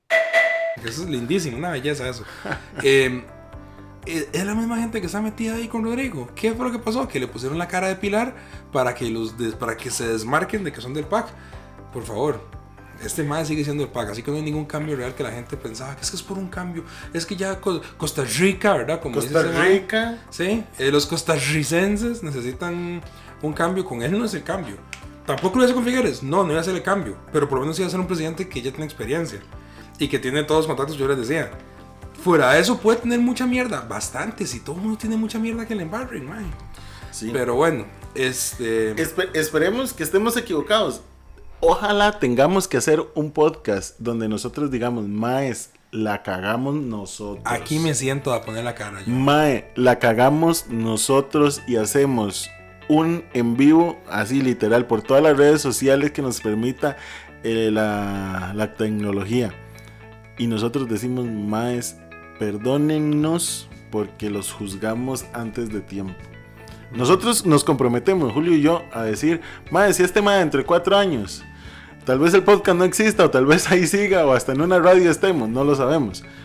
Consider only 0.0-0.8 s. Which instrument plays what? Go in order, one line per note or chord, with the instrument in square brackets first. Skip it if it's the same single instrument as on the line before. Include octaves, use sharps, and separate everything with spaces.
[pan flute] E5
E5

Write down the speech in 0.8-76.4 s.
Eso es lindísimo, una belleza eso. Eh, eh, es la misma gente que está metida ahí con Rodrigo. ¿Qué fue lo que pasó? Que le pusieron la cara de Pilar para que, los des- para que se desmarquen de que son del PAC. Por favor, este más sigue siendo el PAC, así que no hay ningún cambio real que la gente pensaba que es que es por un cambio. Es que ya Co- Costa Rica, ¿verdad? Como dice Costa man. Rica. Sí, eh, los costarricenses necesitan un cambio. Con él no es el cambio. Tampoco lo hace con Figueres. No, no iba a hacer el cambio. Pero por lo menos iba a ser un presidente que ya tiene experiencia. Y que tiene todos los contactos yo les decía. Fuera de eso puede tener mucha mierda. Bastante. Si todo el mundo tiene mucha mierda que le embarren, man. Sí. Pero bueno, este... Espe- esperemos que estemos equivocados. Ojalá tengamos que hacer un podcast donde nosotros digamos, Maes, la cagamos nosotros. Aquí me siento a poner la cara. yo. Mae, la cagamos nosotros y hacemos un en vivo, así literal, por todas las redes sociales que nos permita eh, la, la tecnología. Y nosotros decimos, Maes, perdónennos porque los juzgamos antes de tiempo. Nosotros nos comprometemos, Julio y yo, a decir, Mae, si este Mae entre cuatro años, tal vez el podcast no exista, o tal vez ahí siga, o hasta en una radio estemos, no lo sabemos.